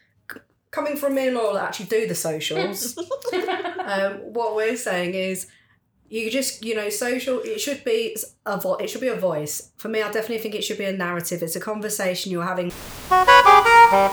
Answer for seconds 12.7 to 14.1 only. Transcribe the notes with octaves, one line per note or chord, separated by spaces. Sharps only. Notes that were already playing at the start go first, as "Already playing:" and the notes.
F#4
B4 C#5 B5
G4 G#4 D6
A#4 A#5
G3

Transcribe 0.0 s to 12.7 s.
c- coming from me and Laura that actually do the socials, um, what we're saying is you just you know social it should be a vo- it should be a voice for me i definitely think it should be a narrative it's a conversation you're having